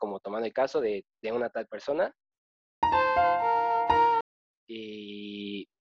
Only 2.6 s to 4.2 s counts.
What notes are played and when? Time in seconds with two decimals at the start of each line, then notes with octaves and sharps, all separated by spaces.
2.83 A#5
2.92 C5 A5
3.16 F5
3.41 A#4
3.89 A#4 A#5